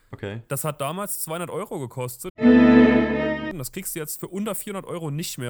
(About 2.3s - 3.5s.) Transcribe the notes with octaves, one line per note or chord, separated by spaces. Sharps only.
D2 B3 C4 E4 A4 D#5
D#4